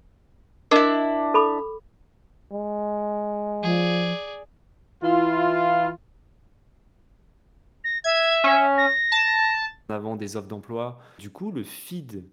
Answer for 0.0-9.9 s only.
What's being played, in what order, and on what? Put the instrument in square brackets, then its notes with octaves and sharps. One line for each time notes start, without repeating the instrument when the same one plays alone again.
[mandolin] D4 E4 [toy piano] A#4 D#5
[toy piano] A4 B5 D6
[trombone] G#3
[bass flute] F3 [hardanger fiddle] G#4 D5
[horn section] E3 E4 F4
[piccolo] A#6
[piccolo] E5 [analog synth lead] G#6
[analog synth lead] C#4
[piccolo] A#6
[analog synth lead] A5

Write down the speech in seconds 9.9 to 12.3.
avant des offres d'emploi. Du coup, le feed